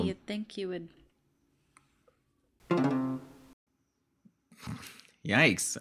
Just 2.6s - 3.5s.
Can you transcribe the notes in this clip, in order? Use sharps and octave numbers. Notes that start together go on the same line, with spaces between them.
F3
C3
C#3
C3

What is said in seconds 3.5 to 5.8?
Yikes.